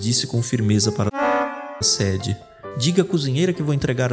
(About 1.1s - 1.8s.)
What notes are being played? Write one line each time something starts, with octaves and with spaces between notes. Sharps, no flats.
B3 C#4 D4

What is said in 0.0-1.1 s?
disse com firmeza para